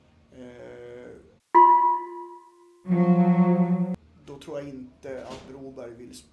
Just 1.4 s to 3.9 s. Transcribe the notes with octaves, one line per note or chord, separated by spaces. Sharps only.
F4 C6
F3 F#3